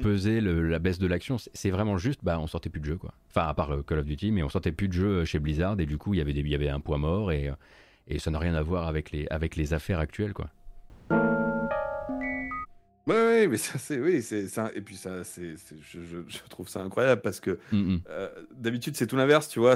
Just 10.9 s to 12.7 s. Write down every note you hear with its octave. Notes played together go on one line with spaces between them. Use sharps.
E3 A3 A#3 C#5 A5 F6
D5 D#5 G#5
C4
B6 C#7
D#6